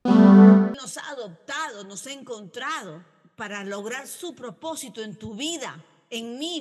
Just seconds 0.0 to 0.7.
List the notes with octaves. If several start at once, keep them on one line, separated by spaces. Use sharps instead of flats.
G3 A3 B3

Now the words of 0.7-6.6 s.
nos ha adoptado, nos ha encontrado para lograr su propósito en tu vida, en mi